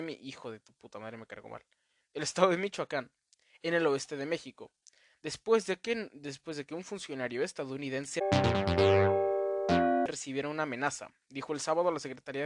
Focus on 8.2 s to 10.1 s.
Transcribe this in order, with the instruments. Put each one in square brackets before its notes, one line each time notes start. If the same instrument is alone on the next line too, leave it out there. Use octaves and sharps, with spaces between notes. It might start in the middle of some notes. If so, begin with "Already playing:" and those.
Already playing: [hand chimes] G4 D5 G5
[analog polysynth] G2 C3
F2 A#2
G2
F2
[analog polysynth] G2 [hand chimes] G4 A#4 D5 G5
[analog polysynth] F2 [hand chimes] C4 F4 D5 F5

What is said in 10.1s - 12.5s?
recibiera una amenaza, dijo el sábado la Secretaría